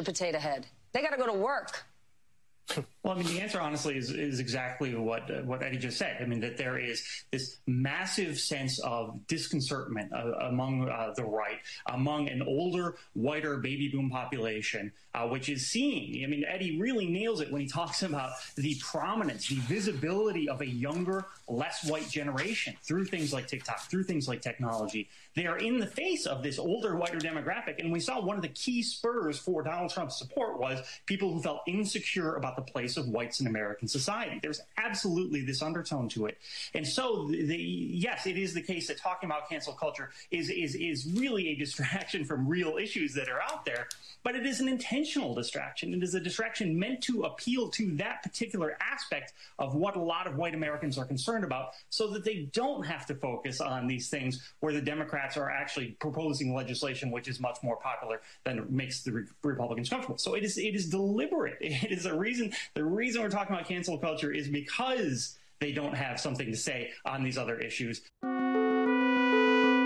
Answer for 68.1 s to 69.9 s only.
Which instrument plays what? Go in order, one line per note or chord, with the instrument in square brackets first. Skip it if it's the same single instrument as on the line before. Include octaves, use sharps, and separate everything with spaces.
[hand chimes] C4 [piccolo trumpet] F#4
[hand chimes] C4
A4
C4
[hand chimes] C4 [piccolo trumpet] B4
[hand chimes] C4
C4
A4
C4
C4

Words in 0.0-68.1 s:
Potato Head? They got to go to work. Well, I mean, the answer honestly is, is exactly what uh, what Eddie just said. I mean, that there is this massive sense of disconcertment uh, among uh, the right, among an older, whiter baby boom population, uh, which is seeing. I mean, Eddie really nails it when he talks about the prominence, the visibility of a younger, less white generation through things like TikTok, through things like technology. They are in the face of this older, whiter demographic, and we saw one of the key spurs for Donald Trump's support was people who felt insecure about the place of whites in American society. There's absolutely this undertone to it. And so the, the yes, it is the case that talking about cancel culture is is is really a distraction from real issues that are out there. But it is an intentional distraction. It is a distraction meant to appeal to that particular aspect of what a lot of white Americans are concerned about so that they don't have to focus on these things where the Democrats are actually proposing legislation which is much more popular than makes the Re- Republicans comfortable. So it is it is deliberate. It is a reason the reason we're talking about cancel culture is because they don't have something to say on these other issues.